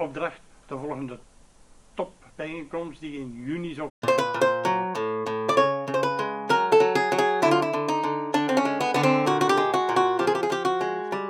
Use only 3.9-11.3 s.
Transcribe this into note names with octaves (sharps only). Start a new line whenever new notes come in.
A#2 C5
B4
A#2
C5
F#3
A2
A2
D5
C#3 C#5
C#3
C5
B4
G#3
F#3 A#4
A4
F#3
G#4
F#3
G#4
D3 E4
F4
E4
D3
D#4
D3
D3 D4
C4
C#4
G#3
B3
D3 B3
C4
A#2 F#4
F#4
G4
G#3
F#4
A#2
F#4
F3 G4
G#4
G4
G#4
F3 G4
F#4
G#3
G3